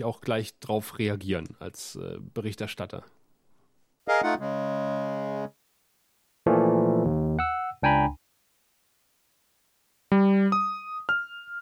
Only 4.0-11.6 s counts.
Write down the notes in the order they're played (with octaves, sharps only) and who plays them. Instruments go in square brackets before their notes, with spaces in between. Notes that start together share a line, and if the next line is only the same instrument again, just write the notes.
[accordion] G#4 A#4 D#5 F5
A3 D#4 F4 F#5
C#3 G#3
[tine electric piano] A#2 E3 F3 A3
D#2
F#5 E6
C#2 D4 G5 G#5 A#5 B5
[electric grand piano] G3
D#6
F6